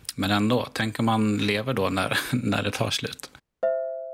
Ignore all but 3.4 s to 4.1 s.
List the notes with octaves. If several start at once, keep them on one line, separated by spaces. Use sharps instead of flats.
C5 E5